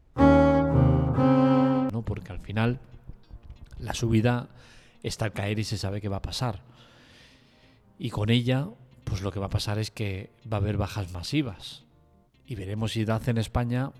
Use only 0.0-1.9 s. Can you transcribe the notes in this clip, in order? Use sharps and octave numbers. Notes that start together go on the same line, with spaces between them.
D#2 C#4
D#2 C3
C#3 C4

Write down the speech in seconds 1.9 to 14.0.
¿no? Porque al final la subida está al caer y se sabe que va a pasar. Y con ella, pues lo que va a pasar es que va a haber bajas masivas y veremos si DAZ en España